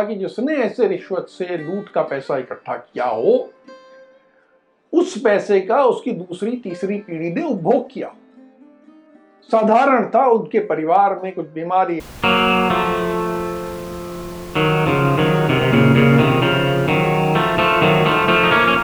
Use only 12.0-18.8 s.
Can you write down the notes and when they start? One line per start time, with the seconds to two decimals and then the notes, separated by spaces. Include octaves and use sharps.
12.24 F#3 A#3
12.70 F3 A3
14.55 D#3 F#3
14.86 C#3 F3
15.18 D#3 F#3
15.49 C3 D#3
15.62 C3
15.72 A#2 C#3
15.95 A#2 C#3
16.18 C3 D#3
16.42 C#3 F3
16.88 D#3 F#3
17.35 F3 A3
17.58 F3 A3
17.81 D#3 F#3
18.05 F3 A3
18.28 F3 A3
18.44 D#4
18.51 A#3 C#4
18.68 C#4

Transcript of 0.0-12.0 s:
कि जिसने ऐसे रिश्वत से लूट का पैसा इकट्ठा किया हो। उस पैसे का उसकी दूसरी, तीसरी पीढ़ी ने उपभोग किया। साधारण था उनके परिवार में कुछ बीमारी